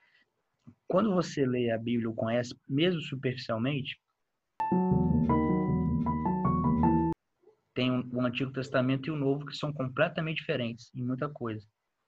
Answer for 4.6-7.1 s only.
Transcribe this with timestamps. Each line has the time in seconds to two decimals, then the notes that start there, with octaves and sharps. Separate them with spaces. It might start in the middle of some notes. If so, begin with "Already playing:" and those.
Already playing: A5
4.71 F#3
4.91 E1
5.10 D#2
5.29 D#3 B5
5.49 F#3
5.68 E1
5.87 D#2
6.06 D#3 B5
6.25 F#3 A5
6.45 E1 C#6
6.64 D#2 B5
6.83 E3 A5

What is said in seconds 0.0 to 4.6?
Quando você lê a Bíblia ou conhece, mesmo superficialmente,